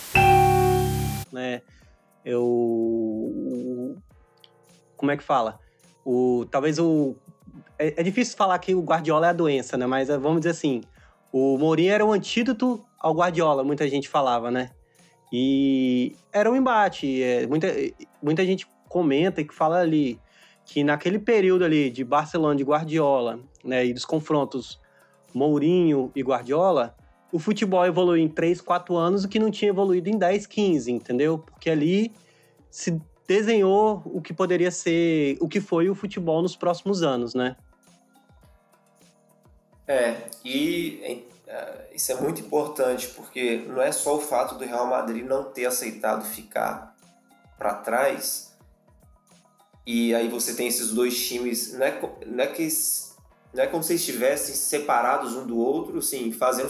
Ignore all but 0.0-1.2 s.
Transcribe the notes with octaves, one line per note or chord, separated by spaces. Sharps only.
C#2 G#2 F#4 G5 E7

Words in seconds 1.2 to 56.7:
né? Eu como é que fala? O talvez o é, é, difícil falar que o Guardiola é a doença, né? Mas vamos dizer assim, o Mourinho era o antídoto ao Guardiola, muita gente falava, né? E era um embate. É, muita, muita gente comenta e que fala ali que naquele período ali de Barcelona de Guardiola, né, e dos confrontos Mourinho e Guardiola, o futebol evoluiu em 3, 4 anos, o que não tinha evoluído em 10, 15, entendeu? Porque ali se desenhou o que poderia ser, o que foi o futebol nos próximos anos, né? É, e isso é muito importante, porque não é só o fato do Real Madrid não ter aceitado ficar para trás, e aí você tem esses dois times, não é, não é que não é como se estivessem separados um do outro, assim, fazendo